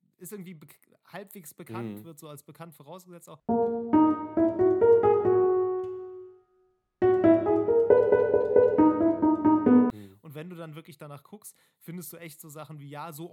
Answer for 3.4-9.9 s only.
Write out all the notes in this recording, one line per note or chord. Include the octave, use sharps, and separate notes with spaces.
A#3
D#4
E4
F#4
A#4
G#4
F#4
F#4
E4
G#4
A#4
B4
B4
B4
B4
D#4
E4
D#4
D#4
B3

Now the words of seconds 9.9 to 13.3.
Mhm. Und wenn du dann wirklich danach guckst, findest du echt so Sachen wie, ja, so